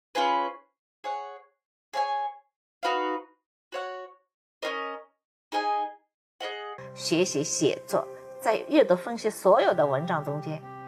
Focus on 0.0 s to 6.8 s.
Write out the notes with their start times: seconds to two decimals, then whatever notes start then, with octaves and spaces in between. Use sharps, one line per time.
0.15 C#4 F4 G#4 B4
1.04 G#4 C#5 F#5
1.93 G#4 C#5 F5 G#5
2.83 D#4 F#4 B4 F5
3.72 F#4 C#5 F#5
4.62 C#4 F4 A#4 D#5
5.52 D#4 G#4 D#5 G#5
6.40 G#4 B4 D#5 F#5